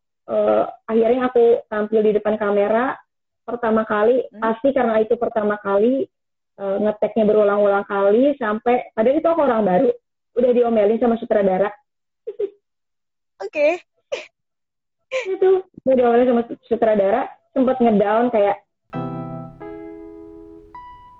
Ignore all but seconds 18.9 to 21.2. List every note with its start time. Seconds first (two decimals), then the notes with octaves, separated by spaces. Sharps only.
18.93 C3 E3 B3 E5 G5 E6
19.61 E4 G#4
20.75 B5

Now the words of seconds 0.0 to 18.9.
eh, akhirnya aku tampil di depan kamera pertama kali Hmm. pasti karena itu pertama kali eh, ngeteknya berulang-ulang kali sampai padahal itu aku orang baru udah diomelin sama sutradara Oke. itu udah diomelin sama sutradara sempat ngedown kayak